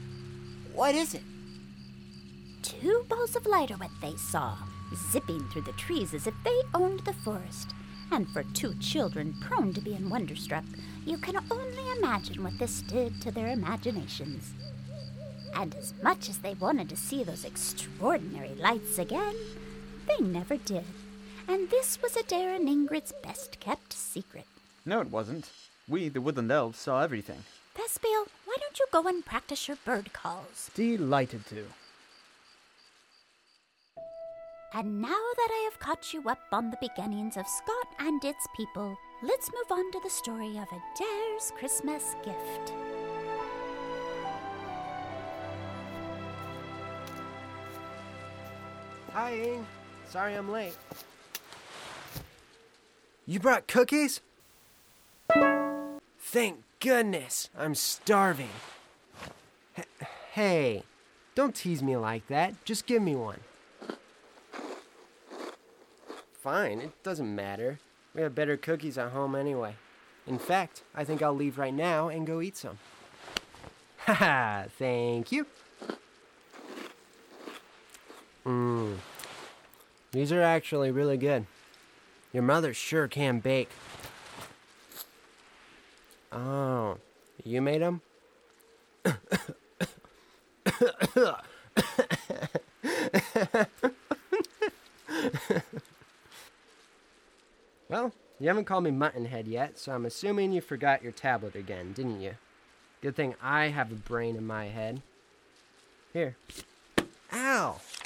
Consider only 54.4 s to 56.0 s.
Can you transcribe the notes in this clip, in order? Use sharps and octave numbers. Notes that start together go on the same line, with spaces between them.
E5
D4
C#5